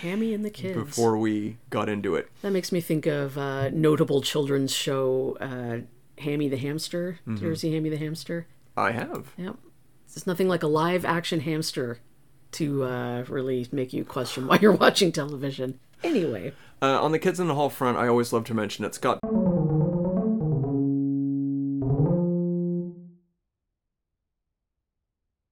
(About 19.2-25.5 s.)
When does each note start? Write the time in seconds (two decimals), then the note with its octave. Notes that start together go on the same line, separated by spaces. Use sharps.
19.23 A3
19.35 F#3
19.46 F3
19.57 D#3
19.70 D#3
19.81 F3
19.93 F3
20.04 F#3
20.17 A3
20.41 D#3
20.52 C3
20.64 C#3
21.82 C3
21.90 C#3
21.98 D#3
22.06 F3